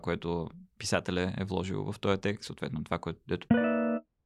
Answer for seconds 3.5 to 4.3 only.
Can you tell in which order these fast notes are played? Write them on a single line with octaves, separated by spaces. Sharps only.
A#3 B4 D5 D#4 E5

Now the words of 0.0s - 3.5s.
което писателя е вложил в този текст. Съответно, това, което